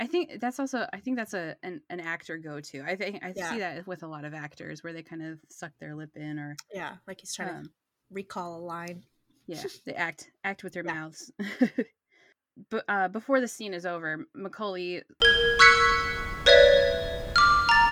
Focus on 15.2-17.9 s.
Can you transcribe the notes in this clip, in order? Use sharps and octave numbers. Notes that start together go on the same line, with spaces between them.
A#4 G#6
C#6 E6 F#6 G#6 B6 C#7
B4 C#5 D5 E5 G#6
D6 F6
A#5 A6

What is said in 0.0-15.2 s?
I think that's also I think that's a an, an actor go to. I think I Yeah. see that with a lot of actors where they kind of suck their lip in or Yeah, like he's trying to um, recall a line. yeah, they act act with their Yeah. mouths. but uh, before the scene is over, McCauley